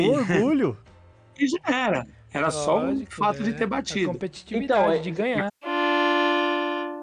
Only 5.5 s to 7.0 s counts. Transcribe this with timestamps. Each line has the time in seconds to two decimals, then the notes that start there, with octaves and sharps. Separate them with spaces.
5.66 D4 F4